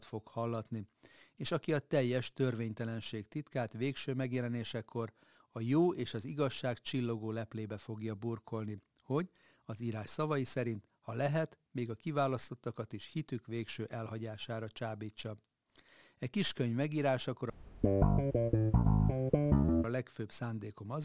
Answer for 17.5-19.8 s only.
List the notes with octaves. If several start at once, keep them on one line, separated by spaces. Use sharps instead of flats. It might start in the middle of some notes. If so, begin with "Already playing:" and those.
G2
G1
C#3
A#2
A2
A#1
G#1
C3
D3
C#2
E2